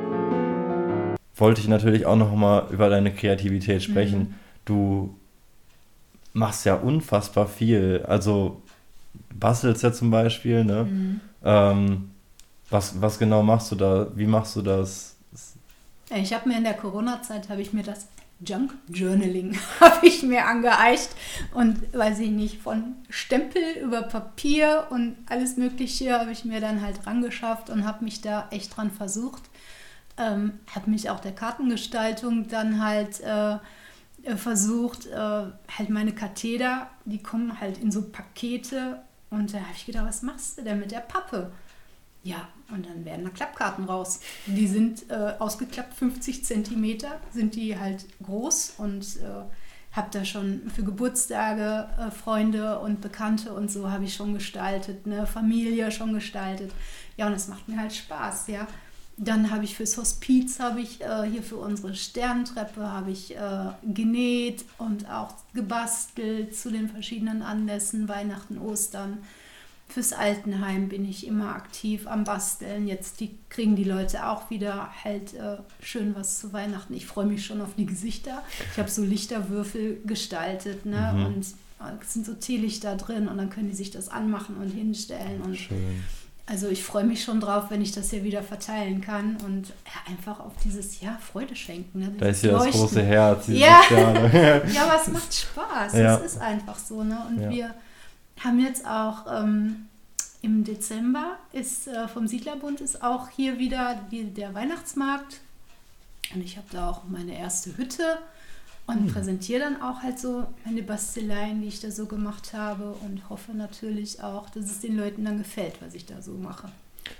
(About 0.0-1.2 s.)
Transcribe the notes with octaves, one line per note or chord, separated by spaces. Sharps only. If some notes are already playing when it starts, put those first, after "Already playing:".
Already playing: F3 A3 C#4 G#4
F3
B3
F#3
F4
G#2